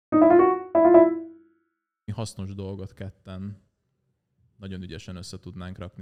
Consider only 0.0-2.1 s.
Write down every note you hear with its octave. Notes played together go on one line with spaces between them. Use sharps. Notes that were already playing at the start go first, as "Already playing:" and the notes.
D#4
E4
F4
F#4
E4
F4
E4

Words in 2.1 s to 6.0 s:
hasznos dolgot ketten nagyon ügyesen össze tudnánk rakni